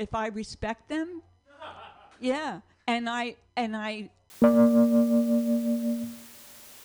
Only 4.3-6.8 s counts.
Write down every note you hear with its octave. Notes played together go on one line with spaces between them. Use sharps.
A#3 D5